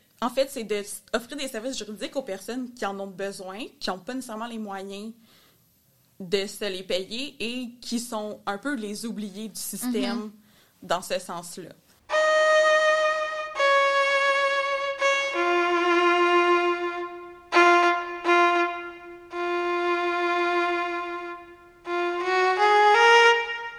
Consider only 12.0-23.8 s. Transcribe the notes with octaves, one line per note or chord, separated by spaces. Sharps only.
D#5
C#5
C#5
F4
F4
F4
F4
F4
F#4
G#4
A#4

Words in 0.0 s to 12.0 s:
en fait, c'est de s- offrir des services juridiques aux personnes qui en ont besoin, qui n'ont pas nécessairement les moyens de se les payer et qui sont un peu les oubliés du système dans ce sens-là.